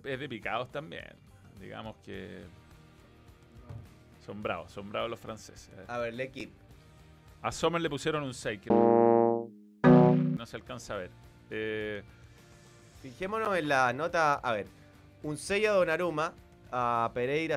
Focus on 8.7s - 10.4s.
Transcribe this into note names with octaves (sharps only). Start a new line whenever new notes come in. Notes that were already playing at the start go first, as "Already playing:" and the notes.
Already playing: A#2 G#3 D#4 G#4
B2 D#3 F#3 B3 F#4 C#5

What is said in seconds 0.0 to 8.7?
es de picados también. Digamos que son bravos, son bravos los franceses. A ver, el equipo. A Sommer le pusieron un 6, que